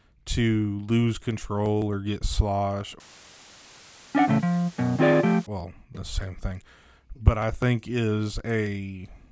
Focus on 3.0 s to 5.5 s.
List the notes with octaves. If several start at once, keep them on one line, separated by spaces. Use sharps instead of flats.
C#4 D4 D#5 F#5
E2 A2 C#3 A3
F3
F#2 B2
D#3 C4 F4 G#4 D5
F3 A3 G4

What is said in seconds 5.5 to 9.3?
Well, the same thing, but I think is a